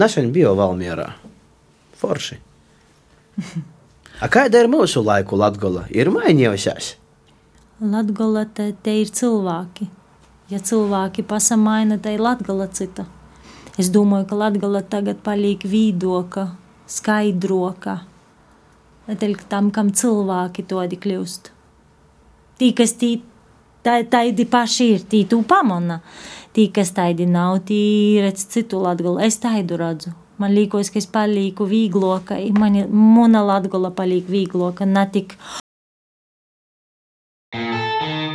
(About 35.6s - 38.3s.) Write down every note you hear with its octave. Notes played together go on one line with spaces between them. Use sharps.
A#2
A4
D#3